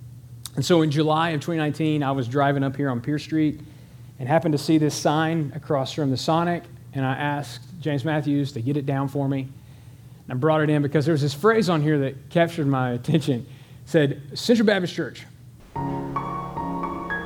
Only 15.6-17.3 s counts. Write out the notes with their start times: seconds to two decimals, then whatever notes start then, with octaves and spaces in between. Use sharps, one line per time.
15.76 C#2 C#3 F3 A#5
16.16 C#6
16.56 C#2 C#3 F3 A#5
16.83 C#6
17.10 G#6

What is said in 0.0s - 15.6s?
And so in July of 2019, I was driving up here on Pierce Street and happened to see this sign across from the Sonic, and I asked James Matthews to get it down for me. And I brought it in because there was this phrase on here that captured my attention. Said, Central Baptist Church,